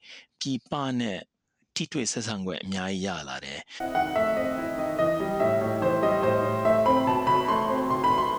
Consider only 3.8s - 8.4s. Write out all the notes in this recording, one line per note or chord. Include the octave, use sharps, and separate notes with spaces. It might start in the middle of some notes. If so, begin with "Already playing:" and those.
Already playing: C4 E4 D#5 F#5
D#3 F#5
A3 E5
C4 D#5
E4
D#3 D#5
E3 D#5
G3
A2 E5
A2
E3 C5
G3 D#5
A2 C5
A2
A3 E5
C4 B5
B2 A5
B2 B5
A3 C6
C4
B2 C6
B5
B2
C6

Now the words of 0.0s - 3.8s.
ပြည်ပနဲ့ထိတွေ့ဆက်ဆံခွင့်အများကြီးရလာတယ်။